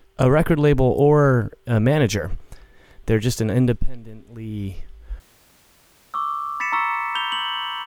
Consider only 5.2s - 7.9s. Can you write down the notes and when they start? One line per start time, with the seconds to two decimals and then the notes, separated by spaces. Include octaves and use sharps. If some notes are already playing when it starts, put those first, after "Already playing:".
6.14 C#6 D6 E6
6.60 B5 A6 B6 C#7 E7
6.72 A#5 C6 C#6 E6 C#7
7.15 B5 G6 F7 G7
7.32 C6 F#7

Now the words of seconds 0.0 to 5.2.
a record label or a manager. They're just an independently